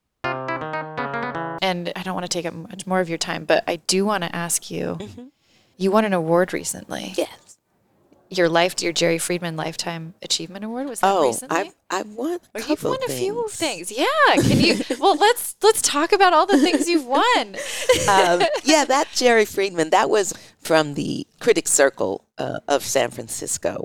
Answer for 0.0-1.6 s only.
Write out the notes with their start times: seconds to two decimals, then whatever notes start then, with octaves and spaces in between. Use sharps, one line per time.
0.24 C3 F4
0.48 E4
0.61 D#3
0.73 D#4
0.98 C#3 B3
1.14 A#3
1.23 B3
1.35 E3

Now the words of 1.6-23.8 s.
And I don't want to take up much more of your time, but I do want to ask you mm-hmm. you won an award recently. Yes. Your life, your Jerry Friedman Lifetime Achievement Award was that Oh, recently? I've, I've won a couple you've won a few things. Yeah. Can you? well, let's let's talk about all the things you've won. um, yeah, that Jerry Friedman, that was from the Critics Circle uh, of San Francisco,